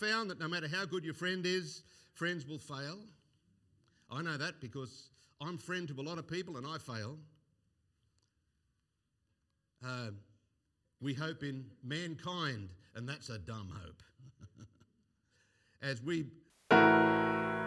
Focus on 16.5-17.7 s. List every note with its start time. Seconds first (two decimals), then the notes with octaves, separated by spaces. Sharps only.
16.71 A1 A2 A3 F#4 A#4